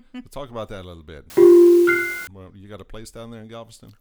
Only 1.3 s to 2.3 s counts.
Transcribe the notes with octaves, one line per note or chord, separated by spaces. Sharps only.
F4 G4
F6 F#6 C7